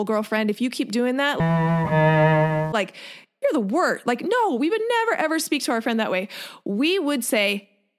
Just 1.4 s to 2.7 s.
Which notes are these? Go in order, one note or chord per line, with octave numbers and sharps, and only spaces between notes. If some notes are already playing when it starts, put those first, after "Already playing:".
Already playing: E3
D#3